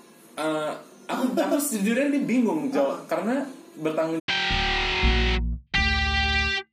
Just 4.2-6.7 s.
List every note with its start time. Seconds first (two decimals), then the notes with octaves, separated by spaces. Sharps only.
4.29 F#3 G5
4.51 D1
5.03 A#1 E3
5.74 A1 D2 G4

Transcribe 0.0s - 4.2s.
eh, aku aku sejujurnya ini bingung jawab karena bertanggung